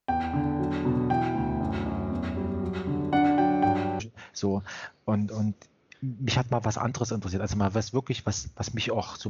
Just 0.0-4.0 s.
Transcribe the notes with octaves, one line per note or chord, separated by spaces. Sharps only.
E2 G5
D3
F#3
B2
E3 G5
D2
F#2
F#2
E2
G3
F#3
D3
D4 F#5
F#3 G5
G2 G5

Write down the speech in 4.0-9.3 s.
so und, und mich hat mal was anderes interessiert, also mal was wirklich, was, was mich auch so